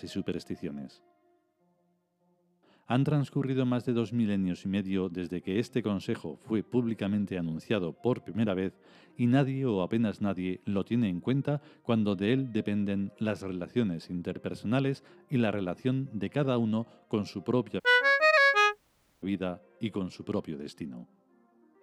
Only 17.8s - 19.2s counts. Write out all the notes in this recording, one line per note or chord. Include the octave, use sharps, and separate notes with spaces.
B4
C#5
D#5
D#5
C#5
G#4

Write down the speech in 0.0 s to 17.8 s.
y supersticiones. Han transcurrido más de dos milenios y medio desde que este consejo fue públicamente anunciado por primera vez y nadie o apenas nadie lo tiene en cuenta cuando de él dependen las relaciones interpersonales y la relación de cada uno con su propia